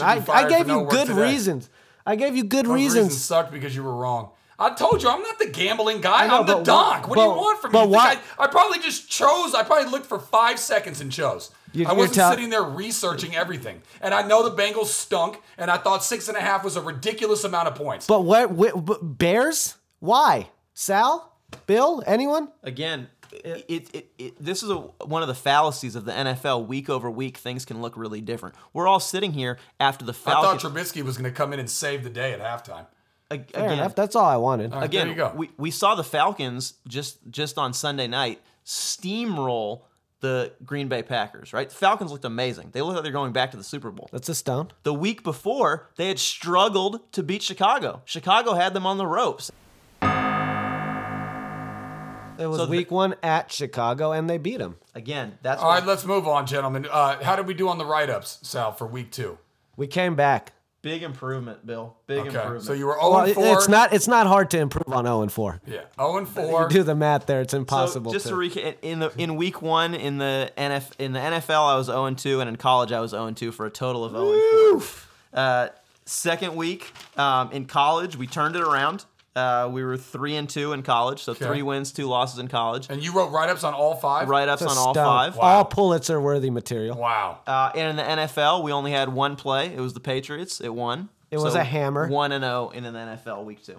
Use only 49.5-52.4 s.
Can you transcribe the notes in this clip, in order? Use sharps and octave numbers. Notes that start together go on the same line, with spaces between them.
G#1 D#6